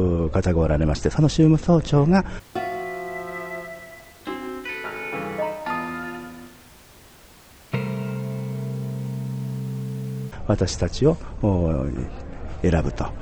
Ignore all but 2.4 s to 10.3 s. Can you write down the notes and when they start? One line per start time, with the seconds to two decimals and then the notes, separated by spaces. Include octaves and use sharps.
2.55 F3 F4 F#4 E5
4.27 C4 D4 F#4
4.65 A4 B4
4.84 G#1 F6
5.12 G2 C#3 E3
5.38 D#4 D#5 A#5 B5
5.66 E2 F4 A5 D#6
7.73 C3 G3 A3 A#4 C5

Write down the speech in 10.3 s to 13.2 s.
私たちを選ぶと